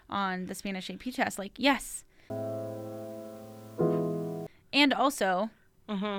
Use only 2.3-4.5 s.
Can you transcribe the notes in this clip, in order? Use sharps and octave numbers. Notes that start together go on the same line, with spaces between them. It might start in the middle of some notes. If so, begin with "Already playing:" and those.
Already playing: A2 G#3 C4
E3 G#3 B3 F4 B4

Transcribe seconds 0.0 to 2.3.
on the Spanish AP test. Like, yes.